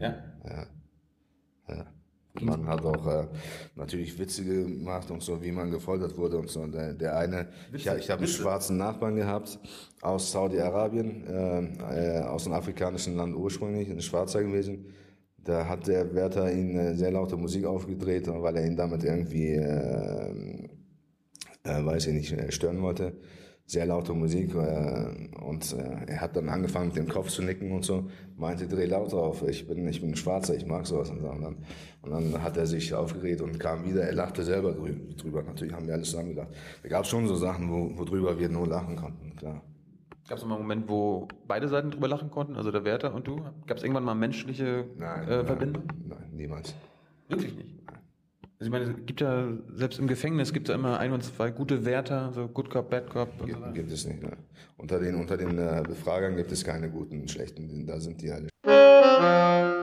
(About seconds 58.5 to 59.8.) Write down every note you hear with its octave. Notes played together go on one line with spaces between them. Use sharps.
G#3 C#4
C4
F3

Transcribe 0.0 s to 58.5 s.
Ja? Ja. ja. Man hat auch äh, natürlich Witze gemacht und so, wie man gefoltert wurde und so. Der, der eine, Witze, ich, ich habe einen schwarzen Nachbarn gehabt aus Saudi-Arabien, äh, äh, aus einem afrikanischen Land ursprünglich, ein Schwarzer gewesen da hat der Wärter ihn äh, sehr laute Musik aufgedreht, weil er ihn damit irgendwie, äh, äh, weiß ich nicht, äh, stören wollte. Sehr laute Musik äh, und äh, er hat dann angefangen mit dem Kopf zu nicken und so, meinte, dreh laut auf, ich bin, ich bin ein Schwarzer, ich mag sowas und so. Und dann, und dann hat er sich aufgeregt und kam wieder, er lachte selber drüber, natürlich haben wir alles zusammen gelacht. Da gab schon so Sachen, wo, worüber wir nur lachen konnten, klar. Gab es mal einen Moment, wo beide Seiten drüber lachen konnten, also der Wärter und du? Gab es irgendwann mal menschliche nein, äh, Verbindung? Nein, nein, niemals. Wirklich nicht? Also ich meine, es gibt ja, selbst im Gefängnis gibt es ja immer ein und zwei gute Wärter, so Good Cop, Bad Cop. Und gibt, so gibt es nicht. Ne? Unter den, unter den äh, Befragern gibt es keine guten, schlechten, da sind die alle